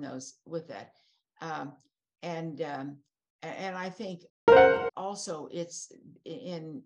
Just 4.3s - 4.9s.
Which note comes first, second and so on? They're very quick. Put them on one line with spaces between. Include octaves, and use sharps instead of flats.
A#4 C5 F#5